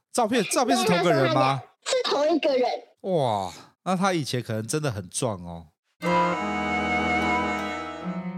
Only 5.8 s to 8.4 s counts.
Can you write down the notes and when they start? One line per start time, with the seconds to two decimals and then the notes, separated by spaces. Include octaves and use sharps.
6.02 E3 F3 A#3 D#4 C5 D5 B5
6.39 E2 G#3 F#5
7.22 B5
7.59 E5
7.99 F3 F#3